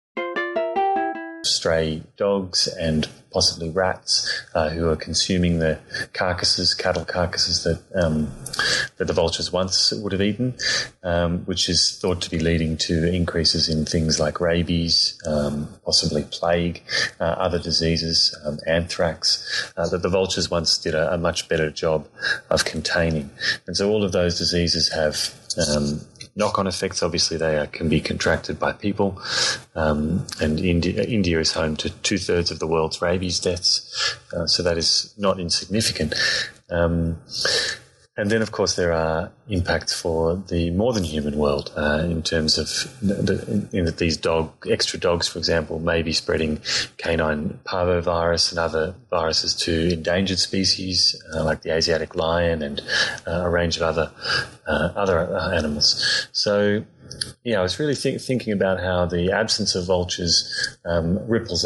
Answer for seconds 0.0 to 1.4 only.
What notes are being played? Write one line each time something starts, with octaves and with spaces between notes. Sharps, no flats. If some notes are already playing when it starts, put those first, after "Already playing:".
F4 C5
F4 D5
A#4 E5
G4 G5
E4
E4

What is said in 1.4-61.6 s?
stray dogs and possibly rats uh, who are consuming the carcasses, cattle carcasses that um, that the vultures once would have eaten, um, which is thought to be leading to increases in things like rabies, um, possibly plague, uh, other diseases, um, anthrax, uh, that the vultures once did a, a, much better job of containing. And so all of those diseases have um, knock-on effects. Obviously, they are, can be contracted by people, um, and India, India, is home to two thirds of the world's rabies deaths, uh, so that is not insignificant. Um, and then, of course, there are impacts for the more than human world uh, in terms of the, in that these dog extra dogs, for example, may be spreading canine parvovirus and other viruses to endangered species uh, like the Asiatic lion and uh, a range of other uh, other uh, animals. So, yeah, I was really think, thinking about how the absence of vultures um, ripples